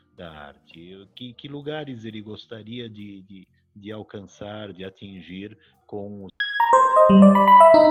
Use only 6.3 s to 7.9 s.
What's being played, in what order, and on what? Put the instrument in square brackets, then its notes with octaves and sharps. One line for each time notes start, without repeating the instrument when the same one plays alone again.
[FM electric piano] G#6
A#5
C5
D#5
G3
D5
B5
B5
E5
D#4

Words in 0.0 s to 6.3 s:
da arte, que, que lugares ele gostaria de, de, de alcançar, de atingir com o